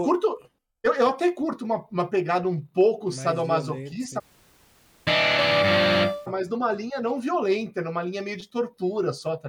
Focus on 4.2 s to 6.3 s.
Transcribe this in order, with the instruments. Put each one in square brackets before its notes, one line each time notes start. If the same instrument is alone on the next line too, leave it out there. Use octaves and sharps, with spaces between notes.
[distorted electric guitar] E3 D4 [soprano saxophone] D#5
[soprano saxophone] D5
[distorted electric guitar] G2 F3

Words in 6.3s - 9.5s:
violento, mas numa linha não violenta, numa linha meio de tortura só, tá